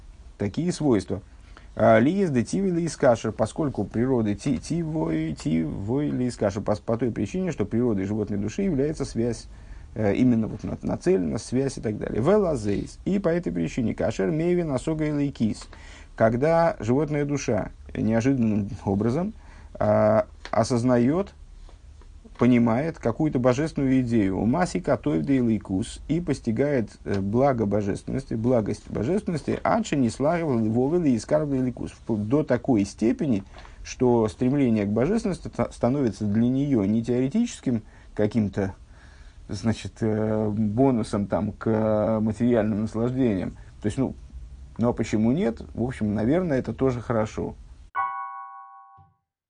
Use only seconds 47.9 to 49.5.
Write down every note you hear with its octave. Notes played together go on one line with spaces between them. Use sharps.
G5 B5 C#6 F#6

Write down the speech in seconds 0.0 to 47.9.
такие свойства. Э, Лиес де тиви лиес кашер, поскольку природы тивой, тивой лиес кашер, по, по той причине, что природой животной души является связь именно вот нацелена, связь и так далее. Велазейс. И по этой причине кашер мейвин осога и лейкис когда животная душа неожиданным образом а, осознает, понимает какую-то божественную идею, умаси катоев дейлайкус, и постигает э, благо божественности, благость божественности, адши не славил вовели и скарбли ликус, до такой степени, что стремление к божественности становится для нее не теоретическим каким-то значит, э, бонусом там, к материальным наслаждениям. То есть, ну, но почему нет? В общем, наверное, это тоже хорошо.